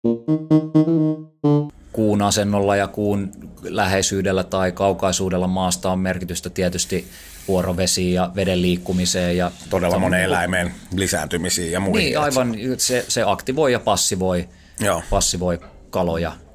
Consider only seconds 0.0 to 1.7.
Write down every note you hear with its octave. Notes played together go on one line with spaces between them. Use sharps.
A#2
D#3
D#3
D#3
E3
D#3
D3